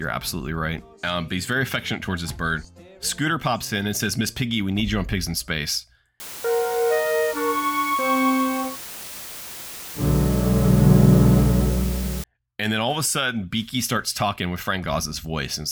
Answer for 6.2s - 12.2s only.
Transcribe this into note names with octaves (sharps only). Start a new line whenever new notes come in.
A#4 C5 F#5
D#5
D4 C#6
C4 C5
B1 D3 F#3 G#3